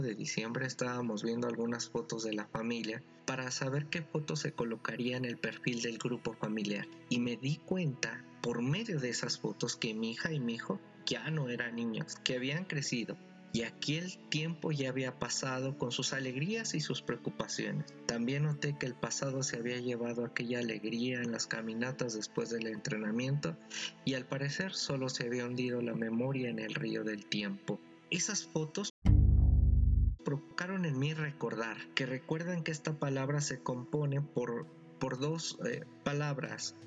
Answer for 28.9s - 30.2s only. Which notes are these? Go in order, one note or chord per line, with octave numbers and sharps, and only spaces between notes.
G1 C#2